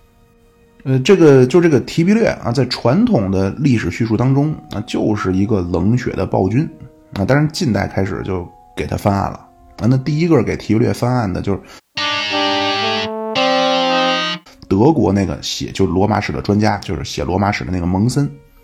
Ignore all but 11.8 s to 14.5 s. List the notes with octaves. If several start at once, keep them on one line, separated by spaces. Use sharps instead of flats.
G#3 D4 D#4
D4 G4
A3
F3 C4 D5
D#4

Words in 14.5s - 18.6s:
德国那个写就是罗马史的专家，就是写罗马史的那个蒙森。